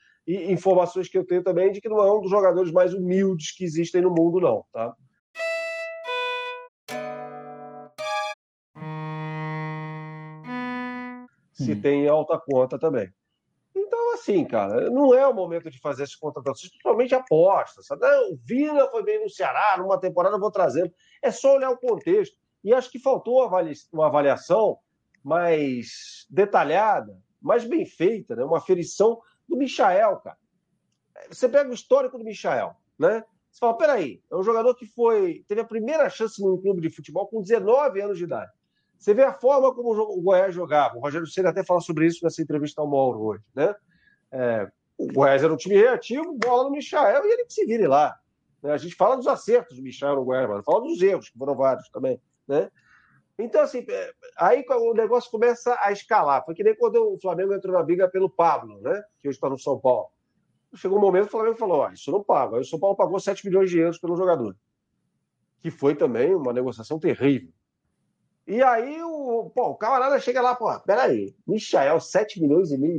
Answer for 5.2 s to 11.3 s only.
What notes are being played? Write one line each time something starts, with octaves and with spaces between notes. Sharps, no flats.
E5
B4
D3 B3 D#5
D#4 G#5 D6
D#3
B3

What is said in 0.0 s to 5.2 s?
E informações que eu tenho também de que não é um dos jogadores mais humildes que existem no mundo, não, tá?